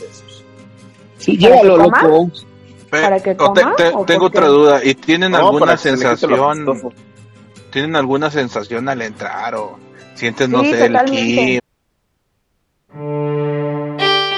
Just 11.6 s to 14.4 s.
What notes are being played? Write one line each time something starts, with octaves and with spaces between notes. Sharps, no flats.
D3
G4